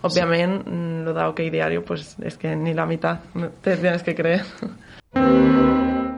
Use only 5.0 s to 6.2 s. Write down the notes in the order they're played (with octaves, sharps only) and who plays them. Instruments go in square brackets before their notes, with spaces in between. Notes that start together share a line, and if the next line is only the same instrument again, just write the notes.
[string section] D#2 B4 [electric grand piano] C4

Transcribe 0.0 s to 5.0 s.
òbviament sí. lo de OK Diario pues, és que ni la meitat te tienes que creer